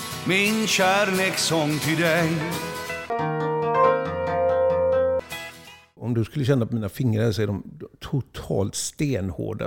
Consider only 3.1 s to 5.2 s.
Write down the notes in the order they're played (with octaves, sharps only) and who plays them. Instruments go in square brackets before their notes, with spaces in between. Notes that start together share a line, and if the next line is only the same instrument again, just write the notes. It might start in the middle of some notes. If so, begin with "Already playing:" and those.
Already playing: [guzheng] A#3 [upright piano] A#4
[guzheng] D#3
D4
A#3
[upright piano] C5
[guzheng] C4 [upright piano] A#4
[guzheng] F2
F3
C4
F2
C4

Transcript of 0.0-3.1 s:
min kärlekssång till dig